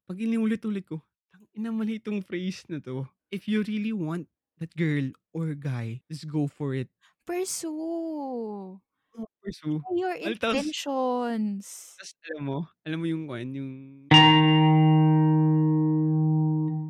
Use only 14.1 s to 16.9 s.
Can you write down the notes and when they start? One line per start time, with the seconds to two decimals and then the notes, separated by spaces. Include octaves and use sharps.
14.11 D#3 A#5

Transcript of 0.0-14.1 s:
'Pag inulit-ulit ko, tangina mali itong phrase na 'to. If you really want that girl or guy, just go for it. Pursue. Oo, pursue. Your tapos intentions. tas alam mo, alam mo yung kuwan, yung